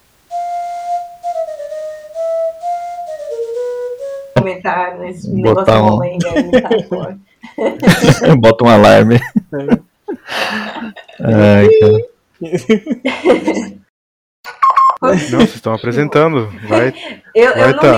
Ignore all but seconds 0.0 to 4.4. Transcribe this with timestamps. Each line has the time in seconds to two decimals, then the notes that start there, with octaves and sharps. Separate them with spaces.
0.31 F5
1.23 F5
1.34 E5
1.47 D#5
1.58 D5
1.69 D#5
2.15 E5
2.62 F5
3.07 D#5
3.19 D5
3.30 A#4
3.42 A#4
3.54 B4
3.99 C#5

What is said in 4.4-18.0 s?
comentário, nesse Botar negócio um- sai fora. Bota um alarme. Ai, cara. Não, vocês estão apresentando. Vai. Eu, eu Vai não tá.